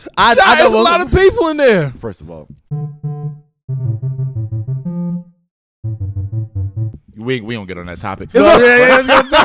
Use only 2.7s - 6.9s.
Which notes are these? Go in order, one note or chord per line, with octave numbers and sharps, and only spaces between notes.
D3
D3
C3
C3
A2
C3
C3
A2
A2
C3
F3
A2
G2
G2
A2
G2
A2